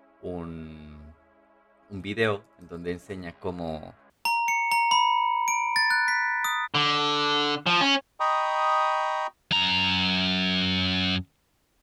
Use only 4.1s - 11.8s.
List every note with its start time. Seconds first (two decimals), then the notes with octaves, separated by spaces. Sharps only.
4.25 A#5
4.48 C#7
4.72 A#5
4.91 B5
5.48 D7
5.76 A6
5.90 F#6
6.08 B6
6.44 D#6
6.75 D3
7.66 F3
7.81 C#4
8.20 D#5 G5 A#5 B5 C#6 D#6
9.51 F#2 A#5